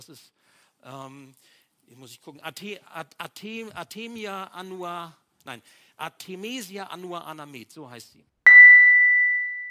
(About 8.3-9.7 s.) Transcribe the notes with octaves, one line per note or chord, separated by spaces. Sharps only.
B6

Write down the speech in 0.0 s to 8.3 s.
Das ist, ähm, muss ich gucken, Ate, Ate, Atemia annua Nein, Artemisia annua anamet, so heißt sie.